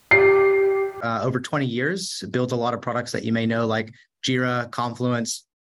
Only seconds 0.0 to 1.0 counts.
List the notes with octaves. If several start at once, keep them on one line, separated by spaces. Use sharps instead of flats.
G4 C7